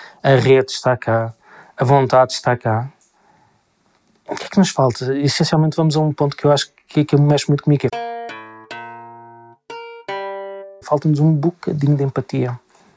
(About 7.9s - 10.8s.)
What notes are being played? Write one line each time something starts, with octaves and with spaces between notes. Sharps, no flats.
A#3
A2
A#2
A#4
G3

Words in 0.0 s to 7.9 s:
a rede está cá, a vontade está cá. O que é que nos falta? Essencialmente vamos a um ponto que eu acho que, que mexe muito comigo, que é